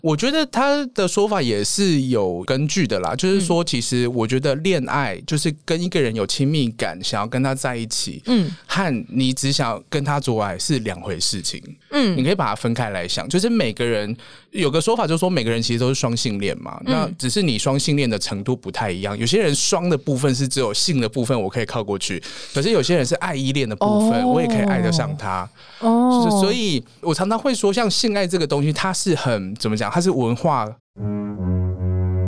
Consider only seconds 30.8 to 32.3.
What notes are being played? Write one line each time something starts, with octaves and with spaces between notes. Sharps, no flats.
G#2
F#2
F#2